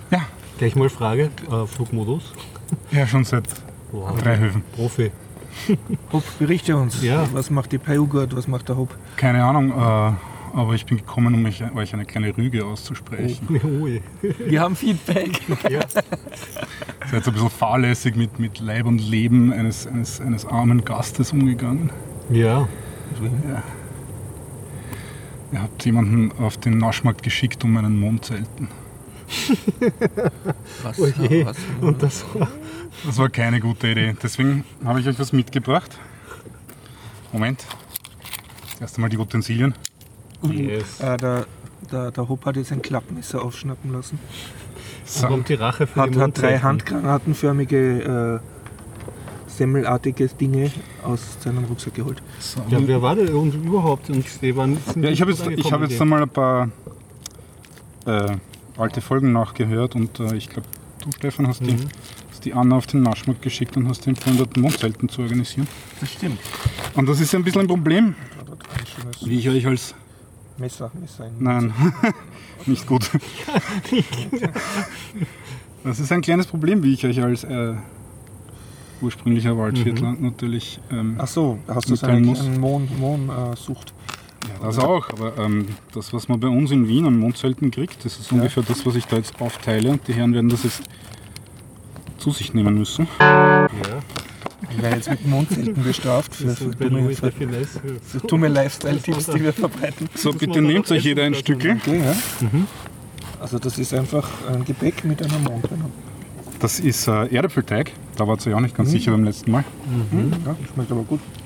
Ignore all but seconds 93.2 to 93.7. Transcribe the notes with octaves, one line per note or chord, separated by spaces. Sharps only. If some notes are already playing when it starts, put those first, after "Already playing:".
Already playing: D3 F#3